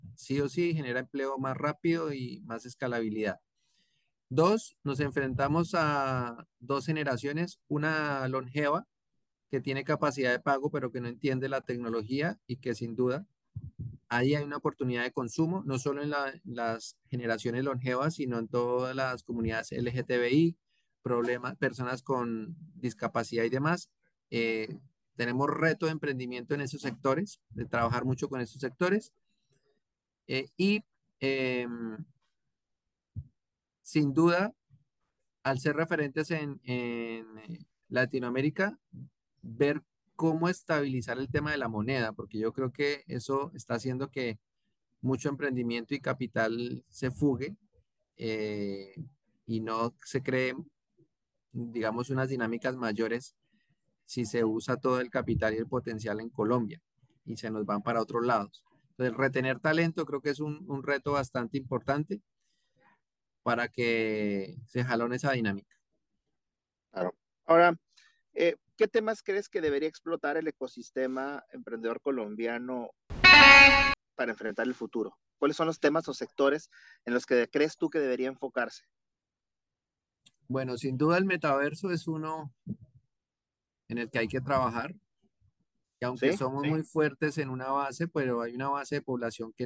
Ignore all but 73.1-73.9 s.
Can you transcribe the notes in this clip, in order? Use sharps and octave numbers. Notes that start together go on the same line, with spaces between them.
F#4
D4
C#4